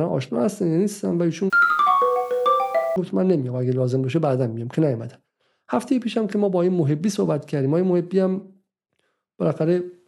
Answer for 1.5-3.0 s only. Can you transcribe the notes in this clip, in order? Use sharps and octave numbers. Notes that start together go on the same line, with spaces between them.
F6
E6
D#6
D6
F#5 C#6
B4
F#5
B4
C5 D6
G5
E5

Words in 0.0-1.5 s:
آشنا هستن یا نیستن و ایشون